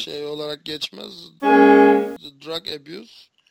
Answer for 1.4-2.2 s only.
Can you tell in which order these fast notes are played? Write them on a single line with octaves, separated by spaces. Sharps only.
C#4 G#3 A#3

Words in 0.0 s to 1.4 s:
şey olarak geçmez.